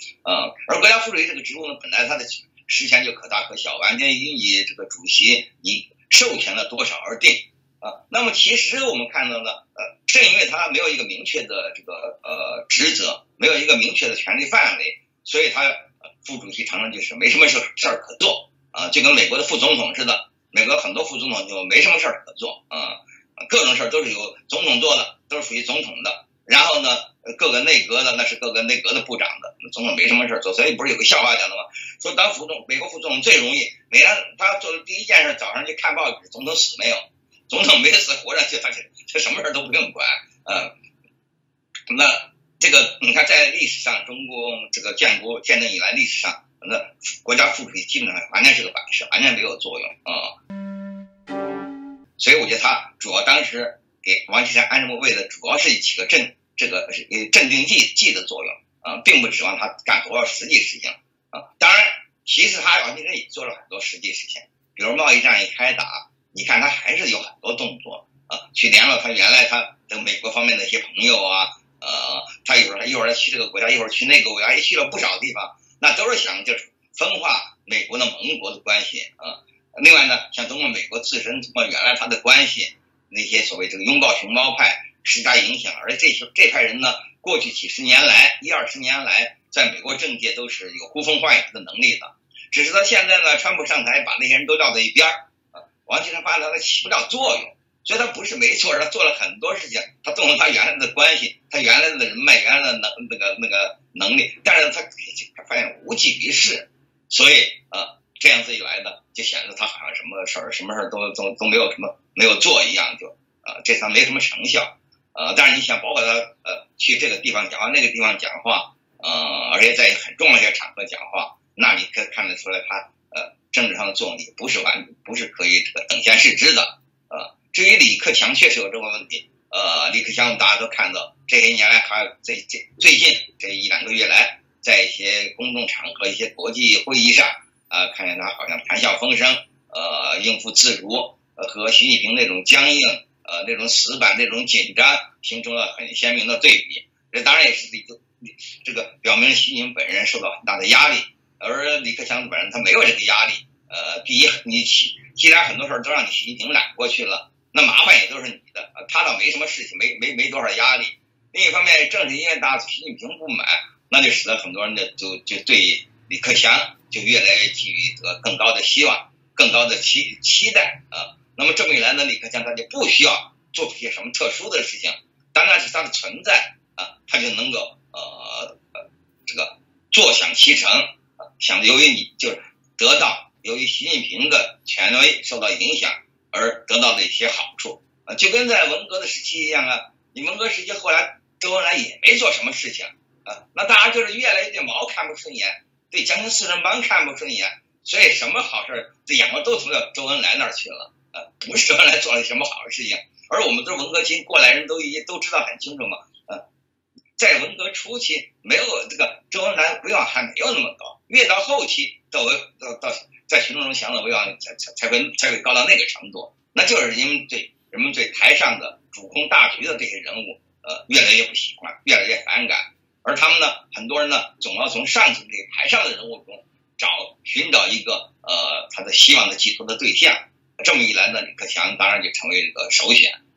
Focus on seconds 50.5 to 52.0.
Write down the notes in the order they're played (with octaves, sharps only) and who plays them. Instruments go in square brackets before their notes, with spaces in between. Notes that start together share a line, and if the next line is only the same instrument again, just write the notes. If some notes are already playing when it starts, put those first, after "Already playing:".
Already playing: [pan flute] G3
[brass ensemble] F#2 D3 G3 [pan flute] C#4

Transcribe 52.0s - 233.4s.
所以我觉得他主要当时。给王岐山安这么位的，主要是起个镇这个是镇定剂剂的作用啊，并不指望他干多少实际事情啊。当然，其实他王岐山也做了很多实际事情，比如贸易战一开打，你看他还是有很多动作去联络他原来他的美国方面的一些朋友啊，呃，他一会儿一会儿去这个国家，一会儿去那个国家，也去了不少地方，那都是想就是分化美国的盟国的关系啊。另外呢，想通过美国自身通过原来他的关系。那些所谓这个拥抱熊猫派施加影响，而这些这派人呢，过去几十年来一二十年来，在美国政界都是有呼风唤雨的能力的。只是他现在呢，川普上台把那些人都撂在一边儿，啊，王岐山发现他起不了作用，所以他不是没错，他做了很多事情，他动了他原来的关系，他原来的人脉，原来的能那个那个能力，但是他发现无济于事，所以呃这样子一来呢，就显得他好像什么事儿什么事儿都都都没有什么没有做一样，就呃这他没什么成效，呃但是你想包括他呃去这个地方讲话那个地方讲话，呃而且在很重要一些场合讲话，那你可看得出来他呃政治上的作用力不是完不是可以这个等闲视之的，呃至于李克强确实有这个问题。呃，李克强大家都看到，这些年来还这这最近这一两个月来，在一些公众场合、一些国际会议上，啊，看见他好像谈笑风生，呃，应付自如，和习近平那种僵硬、呃那种死板、那种紧张，形成了很鲜明的对比。这当然也是一个这个表明习近平本人受到很大的压力，而李克强本人他没有这个压力。呃，第一，你既然很多事儿都让你习近平揽过去了。那麻烦也都是你的，他倒没什么事情，没没没多少压力。另一方面，正是因为大习近平不满，那就使得很多人呢就就对李克强就越来越寄予这个更高的希望，更高的期期待啊。那么这么一来呢，李克强他就不需要做出些什么特殊的事情，单单是他的存在啊，他就能够呃呃这个坐享其成。想由于你就是得到由于习近平的权威受到影响。而得到的一些好处啊，就跟在文革的时期一样啊。你文革时期后来周恩来也没做什么事情啊，那大家就是越来越对毛看不顺眼，对江青四人帮看不顺眼，所以什么好事这眼光都投到周恩来那儿去了啊。不是周恩来做了什么好事情，而我们都是文革期过来人都已都知道很清楚嘛啊。在文革初期没有这个周恩来威望还没有那么高，越到后期到到到。在群众中享的威望才才才会才会高到那个程度，那就是因为对人们对台上的主控大局的这些人物，呃，越来越不喜欢，越来越反感，而他们呢，很多人呢，总要从上层这个台上的人物中找寻找一个呃他的希望的寄托的对象，这么一来呢，李克强当然就成为这个首选，